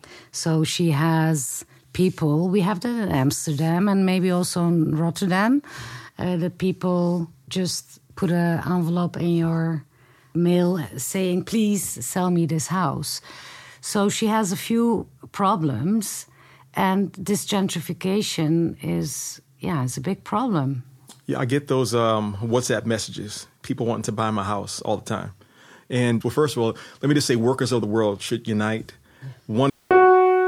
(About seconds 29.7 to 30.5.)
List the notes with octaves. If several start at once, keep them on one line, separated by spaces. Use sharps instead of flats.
F#4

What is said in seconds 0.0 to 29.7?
So she has people. We have that in Amsterdam and maybe also in Rotterdam. Uh, the people just put an envelope in your mail saying, please sell me this house. So she has a few problems, and this gentrification is, yeah, it's a big problem. Yeah, I get those um, WhatsApp messages, people wanting to buy my house all the time. And well, first of all, let me just say workers of the world should unite. One